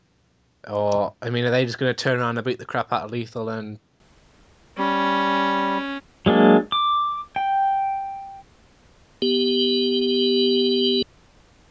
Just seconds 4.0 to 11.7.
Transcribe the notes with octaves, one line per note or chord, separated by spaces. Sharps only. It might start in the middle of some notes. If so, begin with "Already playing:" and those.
G3 C#4
F#3 G#3 A#3 D4
D6
G5
B3 G4